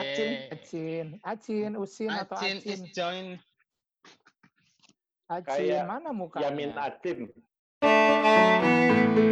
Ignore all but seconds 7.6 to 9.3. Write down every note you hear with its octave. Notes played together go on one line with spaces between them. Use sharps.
A3 D4
D4
A3
F#3
E3 B3
A2
A3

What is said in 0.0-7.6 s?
Acin, Acin, Acin, Usin atau Acin Acin, is join. Acin, Kayak mana mukanya? Yamin Acin.